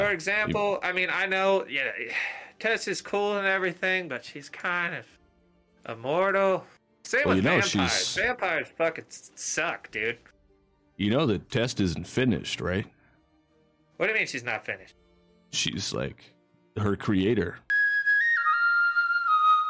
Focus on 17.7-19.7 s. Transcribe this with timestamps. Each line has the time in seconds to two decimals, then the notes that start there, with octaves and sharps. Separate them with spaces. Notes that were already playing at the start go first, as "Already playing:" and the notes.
Already playing: G#6
18.06 G#6
18.21 A#6
18.37 F6
18.45 D#6
18.53 F6
19.27 D#6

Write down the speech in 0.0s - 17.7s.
For example, I mean, I know, yeah, Tess is cool and everything, but she's kind of immortal. Same Well, with you know, vampires. she's- Vampires fucking suck, dude. You know the test isn't finished, right? What do you mean she's not finished? She's like her creator,